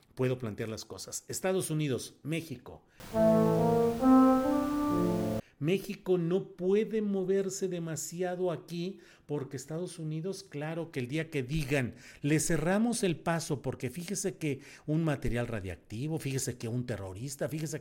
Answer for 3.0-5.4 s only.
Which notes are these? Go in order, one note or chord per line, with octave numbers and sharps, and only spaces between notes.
A2 E3 A3
A#3
C4
D4
A2 F3